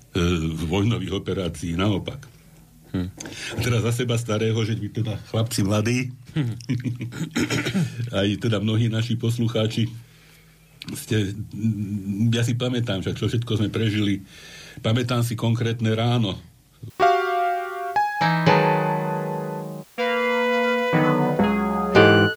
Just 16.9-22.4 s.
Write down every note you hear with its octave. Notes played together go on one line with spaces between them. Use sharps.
F#4 G4 F5
G#5
E3 D#4 E4
D#3 F#3 G#3 G#4 B4 A5
A#3 B4 F5
D3 D#3 F#3 B3
C#2 F#3 G#4
G#2 E3 G4 A4 D#5 F#6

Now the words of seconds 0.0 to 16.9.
vojnových operácií, naopak. Hm. A teraz za seba starého, že vy teda chlapci mladí, hm. aj teda mnohí naši poslucháči, ste, ja si pamätám, že čo všetko sme prežili. Pamätám si konkrétne ráno,